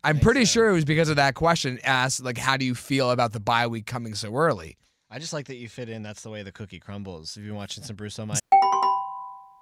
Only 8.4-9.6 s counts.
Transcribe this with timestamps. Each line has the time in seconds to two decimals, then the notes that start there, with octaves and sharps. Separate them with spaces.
8.52 G5
8.62 B5
8.72 C6
8.83 B5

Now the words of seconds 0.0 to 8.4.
I'm pretty sense. sure it was because of that question asked, like, how do you feel about the bye week coming so early? I just like that you fit in. That's the way the cookie crumbles. Have you been watching some Bruce Almighty?